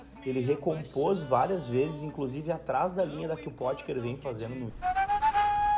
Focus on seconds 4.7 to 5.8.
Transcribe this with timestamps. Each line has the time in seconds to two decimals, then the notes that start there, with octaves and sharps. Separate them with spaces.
4.83 F#5
4.95 G5
5.08 G#5
5.21 A5
5.33 G#5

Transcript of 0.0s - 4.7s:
Ele recompôs várias vezes, inclusive atrás da linha da que o Potker vem fazendo no